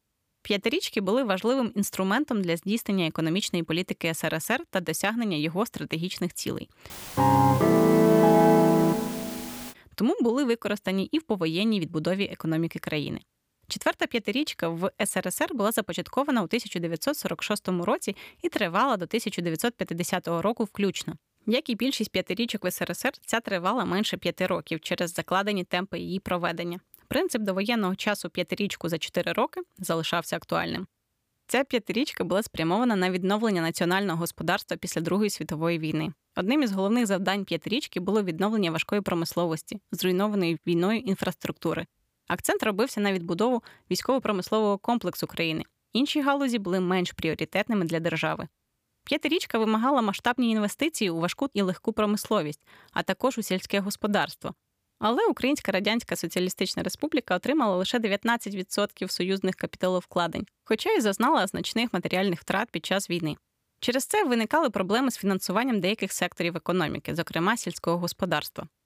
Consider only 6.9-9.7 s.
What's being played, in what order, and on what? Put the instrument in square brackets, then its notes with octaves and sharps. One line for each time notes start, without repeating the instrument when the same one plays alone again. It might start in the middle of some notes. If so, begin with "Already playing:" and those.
[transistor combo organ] G2 C3 C5 [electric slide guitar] C#4 G#5 A#5
[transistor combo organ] E3 G3 E4 [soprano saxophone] A3 [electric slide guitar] B3 G4
[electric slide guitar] B3 G#5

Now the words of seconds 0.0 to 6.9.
П'ятирічки були важливим інструментом для здійснення економічної політики СРСР та досягнення його стратегічних цілей,